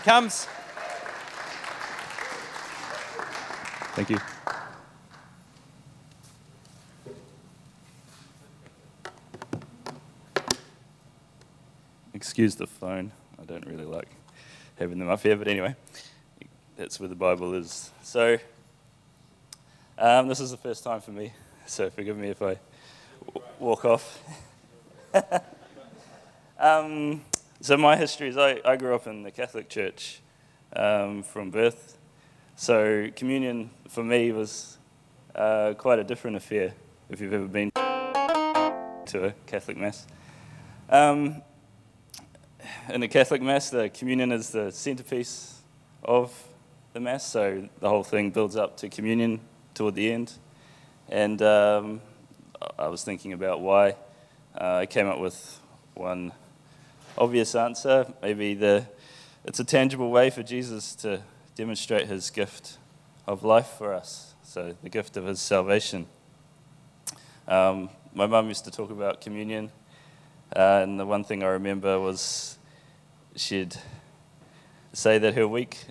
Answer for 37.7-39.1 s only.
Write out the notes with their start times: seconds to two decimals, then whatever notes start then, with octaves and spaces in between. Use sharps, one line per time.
37.76 D3 G3 B3 C4
38.15 C#4
38.29 E4
38.34 D#4
38.54 F3 A3 C4 D#4